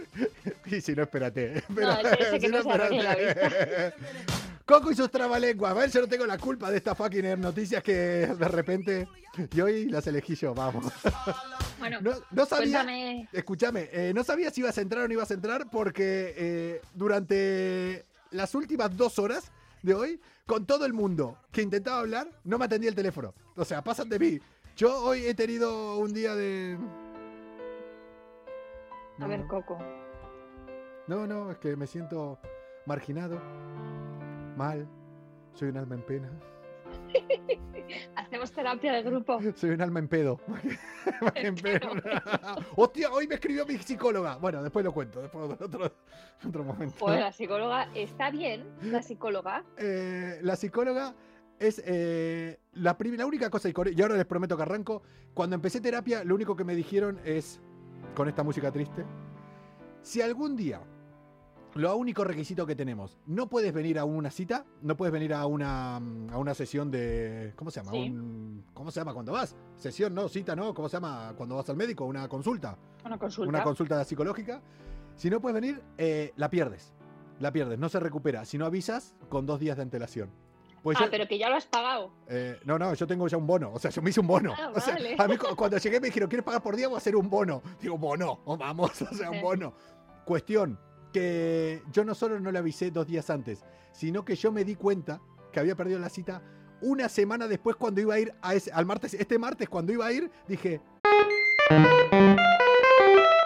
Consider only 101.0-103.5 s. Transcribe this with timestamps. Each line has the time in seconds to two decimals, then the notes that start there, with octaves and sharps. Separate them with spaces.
101.05 G#4
101.30 C7
101.59 D5
101.70 D#3
101.84 B4
102.12 G3
102.38 F5
102.60 B4
102.83 C5
103.00 G4
103.17 E5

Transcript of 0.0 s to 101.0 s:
Y si no, espérate. No, ese- ese que Si no espérate. Coco y sus trabalenguas. A ver, yo no tengo la culpa de estas fucking noticias que de repente. Y hoy las elegí yo, vamos. Bueno, No, no sabía. Escúchame, eh, no sabía si ibas a entrar o no ibas a entrar porque eh, durante las últimas dos horas de hoy, con todo el mundo que intentaba hablar, no me atendía el teléfono. O sea, pasan de mí. Yo hoy he tenido un día de. A ver, Coco. No, no, es que me siento marginado, mal, soy un alma en pena, Hacemos terapia de grupo. soy un alma en pedo. En pedo. Hostia, hoy me escribió mi psicóloga. Bueno, después lo cuento, después otro, otro momento. Pues la psicóloga está bien, la psicóloga. Eh, la psicóloga es eh, la, la única cosa, y ahora les prometo que arranco, cuando empecé terapia, lo único que me dijeron es, con esta música triste, si algún día, lo único requisito que tenemos, no puedes venir a una cita, no puedes venir a una, a una sesión de, ¿cómo se llama? Sí. Un- ¿Cómo se llama cuando vas? Sesión, no, cita, no, ¿cómo se llama? Cuando vas al médico, una consulta Una consulta. una consulta psicológica. Si no puedes venir, eh, la pierdes. La pierdes, no se recupera. Si no avisas, con dos días de antelación. Pues ah, yo- pero que ya lo has pagado. eh, no, no, yo tengo ya un bono. O sea, yo me hice un bono. Ah, O sea, vale. a mí cu- cuando llegué me dijeron, ¿quieres pagar por día o hacer un bono? Digo, bono, oh, vamos, o sea, un bono. Cuestión, yo no solo no le avisé dos días antes, sino que yo me di cuenta que había perdido la cita una semana después cuando iba a ir a ese- al martes. Este martes, cuando iba a ir, dije,